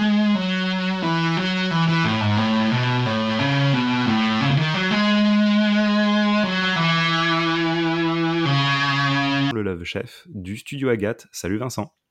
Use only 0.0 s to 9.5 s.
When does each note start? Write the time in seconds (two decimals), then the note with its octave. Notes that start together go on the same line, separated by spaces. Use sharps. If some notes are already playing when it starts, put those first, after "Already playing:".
Already playing: G#3
0.35 F#3
1.03 E3
1.37 F#3
1.71 E3
1.88 E3
2.04 A2
2.21 G#2
2.37 A2
2.71 B2
3.06 A2
3.39 C#3
3.73 B2
4.06 A2
4.41 C#3
4.51 C#3
4.57 D#3
4.74 F#3
4.91 G#3
6.43 F#3
6.76 E3
8.45 C#3